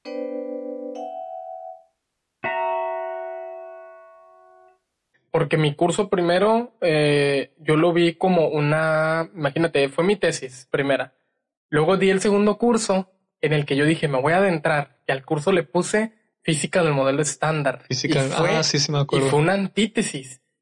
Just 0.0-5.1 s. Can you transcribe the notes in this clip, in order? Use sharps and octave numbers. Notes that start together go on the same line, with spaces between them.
B3 D4 B4 C5 D5 G5
E5 F#5 G5
F#4 E5 A#5